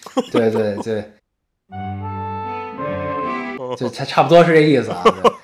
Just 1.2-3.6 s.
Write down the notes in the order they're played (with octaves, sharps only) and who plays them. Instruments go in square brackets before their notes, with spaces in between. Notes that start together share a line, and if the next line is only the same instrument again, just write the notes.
[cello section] G2 [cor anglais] F#5
[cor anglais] A4
[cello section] B3
[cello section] F#2 D3 [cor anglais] C5
[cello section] B3 E4 G4